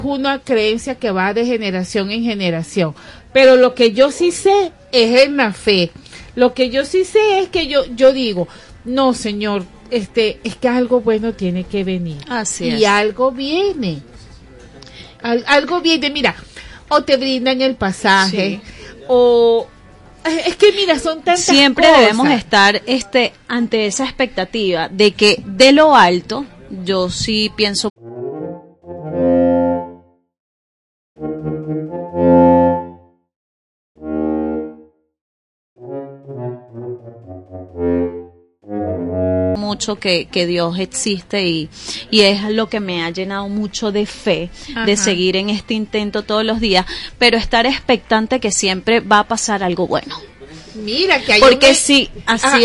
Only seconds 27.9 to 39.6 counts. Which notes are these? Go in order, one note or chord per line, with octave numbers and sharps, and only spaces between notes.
A#2
B2
C#3
D#3
F2 F3
F2 F3
D#3
F2 F3
D#2 D#3
D#2 D#3
D#2 D#3
F2 F3
F2 F3
D#2 D#3
B2
C#3
C#3
B2
A#2
B2
A#2
F#2
F#2
F2
G#2
F#2
F2
F#2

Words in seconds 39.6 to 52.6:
mucho que, que Dios existe y, y es lo que me ha llenado mucho de fe, de seguir en este intento todos los días, pero estar expectante que siempre va a pasar algo bueno. Mira que hay Porque un sí, así